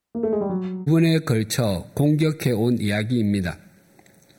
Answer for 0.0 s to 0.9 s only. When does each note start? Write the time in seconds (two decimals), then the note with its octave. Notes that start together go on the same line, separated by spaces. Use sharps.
0.15 A#3
0.23 A3
0.32 G#3
0.41 G3
0.49 F#3